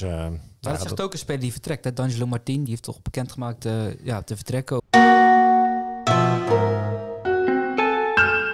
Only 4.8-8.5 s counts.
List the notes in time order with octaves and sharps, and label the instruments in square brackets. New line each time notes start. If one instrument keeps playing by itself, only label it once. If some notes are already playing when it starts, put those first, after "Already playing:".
[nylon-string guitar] A#3 [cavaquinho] F#4
[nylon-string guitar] B2 F3 [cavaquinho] E5
[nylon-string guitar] G#2 A#4
[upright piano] F#4
[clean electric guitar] C4
A4 G#5 A5
[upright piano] F6 G6 E7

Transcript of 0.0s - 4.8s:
eh, Maar ja, dat zegt ook een speler die vertrekt. hè. D'Angelo Martin, die heeft toch bekendgemaakt eh ja, te vertrekken...